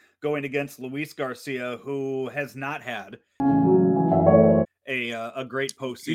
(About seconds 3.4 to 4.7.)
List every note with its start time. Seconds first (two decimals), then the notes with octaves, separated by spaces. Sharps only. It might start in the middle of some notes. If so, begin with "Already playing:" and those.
Already playing: C#3 C#4 G#5
3.49 A1
3.64 F#3
3.80 C#4
3.96 E3 G#5
4.11 F#2 E5
4.26 A3 C#5
4.42 C5